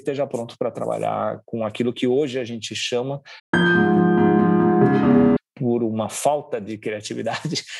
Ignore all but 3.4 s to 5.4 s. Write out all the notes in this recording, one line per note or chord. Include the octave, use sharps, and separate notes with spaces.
F3 G6
G#2
F3
G#2
F3
G#2
C#3
E2